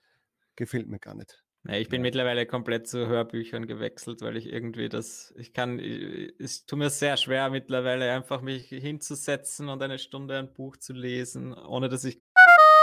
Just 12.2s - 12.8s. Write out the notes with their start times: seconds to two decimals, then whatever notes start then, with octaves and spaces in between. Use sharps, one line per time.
12.37 F#5
12.47 F5
12.58 D#5